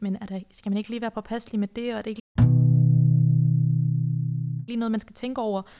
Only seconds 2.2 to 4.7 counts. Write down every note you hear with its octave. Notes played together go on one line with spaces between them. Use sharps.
B2 D#3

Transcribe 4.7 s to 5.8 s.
lige noget, man skal tænke over?